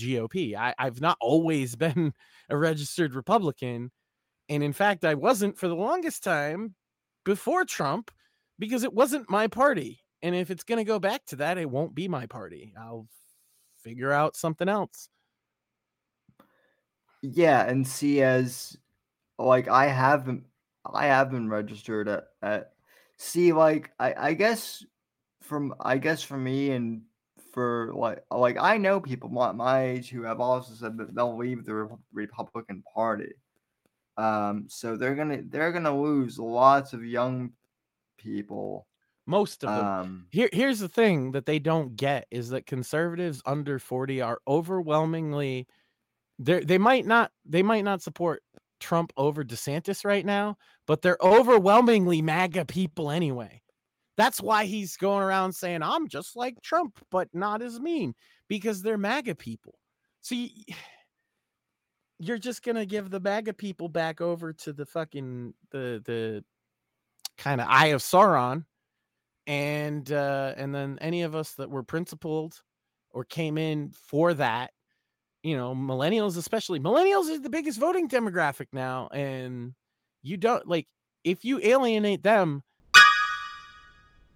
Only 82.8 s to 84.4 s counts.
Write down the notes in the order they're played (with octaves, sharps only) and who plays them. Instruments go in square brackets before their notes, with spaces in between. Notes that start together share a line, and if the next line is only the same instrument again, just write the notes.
[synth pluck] D6 D#6 F#6 G#6 A#6